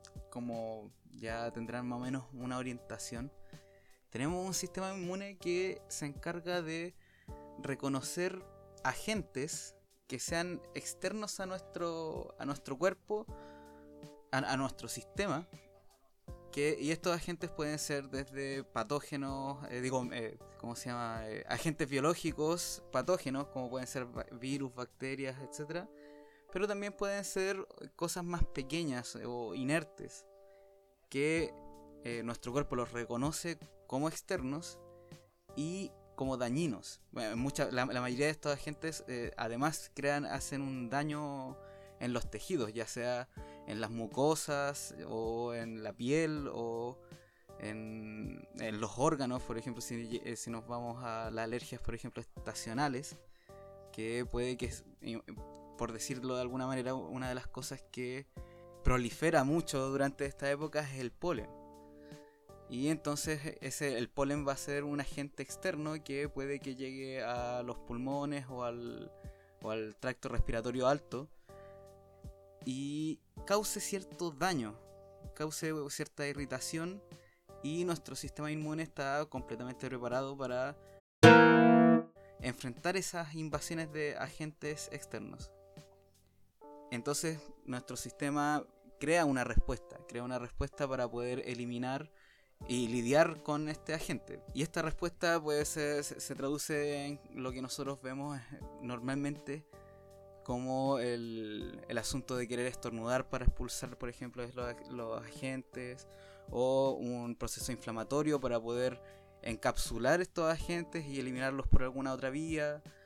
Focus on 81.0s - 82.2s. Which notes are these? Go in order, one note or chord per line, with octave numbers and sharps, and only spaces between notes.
E3 A#3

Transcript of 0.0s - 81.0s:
como ya tendrán más o menos una orientación, tenemos un sistema inmune que se encarga de reconocer agentes que sean externos a nuestro, a nuestro cuerpo, a, nuestro sistema. Que, y estos agentes pueden ser desde patógenos, eh, digo, eh, ¿cómo se llama? Eh, agentes biológicos patógenos, como pueden ser virus, bacterias, etc. Pero también pueden ser cosas más pequeñas o inertes, que nuestro cuerpo los reconoce como externos y como dañinos. Bueno, mucha, la, mayoría de estos agentes eh, además crean, hacen un daño en los tejidos, ya sea en las mucosas o en la piel o en, los órganos, por ejemplo, si, eh, si nos vamos a las alergias, por ejemplo, estacionales, que puede que por decirlo de alguna manera, una de las cosas que prolifera mucho durante esta época es el polen. Y entonces ese, el polen va a ser un agente externo que puede que llegue a los pulmones o al, o al tracto respiratorio alto y cause cierto daño, cause cierta irritación y nuestro sistema inmune está completamente preparado para